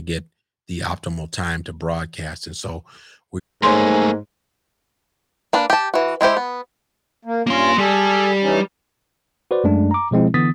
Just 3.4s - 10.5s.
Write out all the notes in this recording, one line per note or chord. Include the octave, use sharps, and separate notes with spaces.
G#2 A3 A#3 C#5 G#5 C6
A#3 D4 B4
G4 A5
E3 F#4
G#3 E4 G4 C5
B3
A#3
G2 A#3 C#4 F4 C6
G3 G#4 A4
E3 C#4 D#4
F#4 B4 C5 D5
F#2 G#3 A3 D4
A#5 D6
B2 F3 G#3 C4 E4
D3 E3 B3 D#6 A6 B6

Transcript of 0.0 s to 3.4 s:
to get the optimal time to broadcast. And so we're